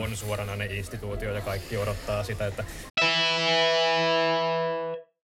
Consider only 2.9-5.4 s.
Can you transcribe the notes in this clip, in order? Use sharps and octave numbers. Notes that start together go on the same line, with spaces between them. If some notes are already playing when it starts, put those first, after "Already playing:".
B4 E5